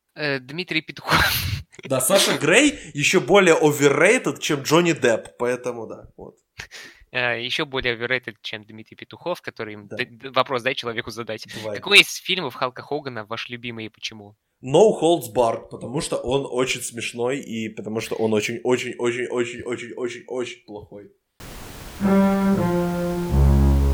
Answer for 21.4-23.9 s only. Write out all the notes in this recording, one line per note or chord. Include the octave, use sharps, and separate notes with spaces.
G3
F3
C#2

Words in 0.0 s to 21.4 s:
Э, Дмитрий Петухов. Да, Саша Грей еще более overrated, чем Джонни Депп, поэтому да, вот. Э, еще более overrated, чем Дмитрий Петухов, который... Да. Вопрос дай человеку задать. Давай. Какой из фильмов Халка Хогана ваш любимый и почему? No Holds Barred, потому что он очень смешной и потому что он очень-очень-очень-очень-очень-очень плохой.